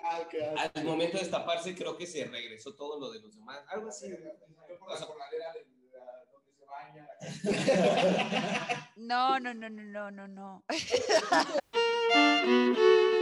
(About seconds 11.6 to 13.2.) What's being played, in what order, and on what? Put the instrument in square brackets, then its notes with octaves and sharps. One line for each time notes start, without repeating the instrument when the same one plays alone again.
[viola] A#4
D4 F5
B3 F#4
F#4 A4